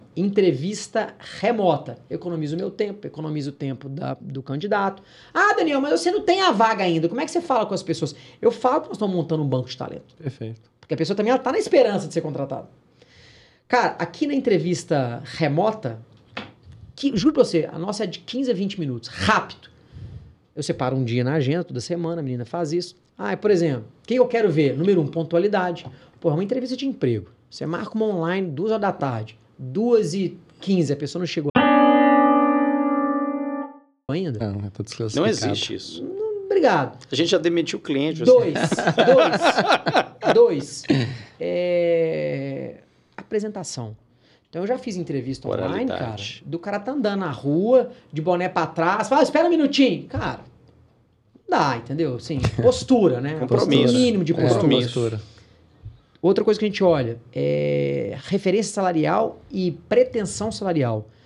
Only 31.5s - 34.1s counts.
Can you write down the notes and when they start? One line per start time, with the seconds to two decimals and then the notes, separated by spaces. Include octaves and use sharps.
31.56 B3 C#4 D4